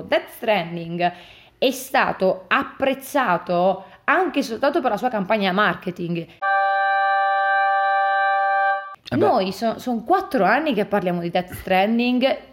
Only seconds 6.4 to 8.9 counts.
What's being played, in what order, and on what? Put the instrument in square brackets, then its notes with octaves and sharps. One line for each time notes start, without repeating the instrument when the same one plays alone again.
[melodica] D5 G5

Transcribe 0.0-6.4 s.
Death Stranding è stato apprezzato anche soltanto per la sua campagna marketing.